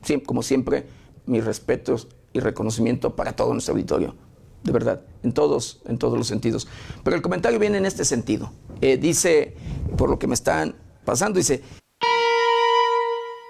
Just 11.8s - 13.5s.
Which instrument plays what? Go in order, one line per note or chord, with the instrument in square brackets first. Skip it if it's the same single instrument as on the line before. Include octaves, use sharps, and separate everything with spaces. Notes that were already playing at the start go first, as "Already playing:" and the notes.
[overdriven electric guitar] A#4 [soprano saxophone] B5